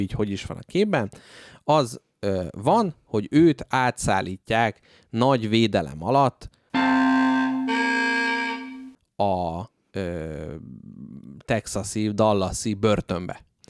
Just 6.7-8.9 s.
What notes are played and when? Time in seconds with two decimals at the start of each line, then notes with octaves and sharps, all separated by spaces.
6.74 C3 C4 F5 A5
7.68 A#3